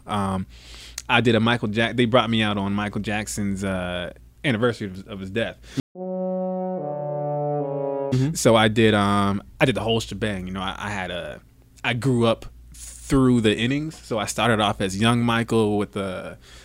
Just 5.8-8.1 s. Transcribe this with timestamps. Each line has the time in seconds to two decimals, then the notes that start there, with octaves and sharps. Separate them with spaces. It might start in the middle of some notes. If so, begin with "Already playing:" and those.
5.96 F#3
6.79 D3
7.60 C#3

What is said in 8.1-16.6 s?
So I did. Um, I did the whole shebang. You know, I, I had a. I grew up through the innings. So I started off as young Michael with the